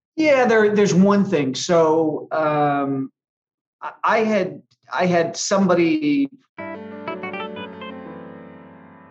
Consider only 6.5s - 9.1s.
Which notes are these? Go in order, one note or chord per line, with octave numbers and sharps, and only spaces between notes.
G2 E4
A3
D4
F#3 E4
G2 F#4
G4
A3 A4
F#2 B4
A3
C5
C4
E3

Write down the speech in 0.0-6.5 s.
Yeah, there, there's one thing. So um, I had I had somebody